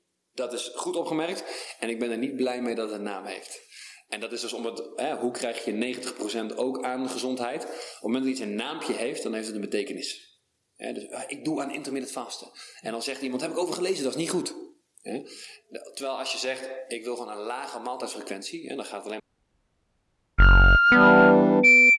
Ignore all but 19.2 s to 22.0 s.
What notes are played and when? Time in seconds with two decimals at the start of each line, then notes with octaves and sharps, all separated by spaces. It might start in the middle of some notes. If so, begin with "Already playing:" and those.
20.39 F#1 F6
20.92 E3 G3 B3 D4
21.64 D7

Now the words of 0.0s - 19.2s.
Dat is goed opgemerkt en ik ben er niet blij mee dat het een naam heeft. En dat is dus om het, hè, hoe krijg je 90% ook aan gezondheid? Op het moment dat iets een naampje heeft, dan heeft het een betekenis. Dus ik doe aan intermittent fasten. En dan zegt iemand, heb ik over gelezen, dat is niet goed. Ja? Terwijl als je zegt, ik wil gewoon een lage maaltijdsfrequentie, ja, dan gaat het alleen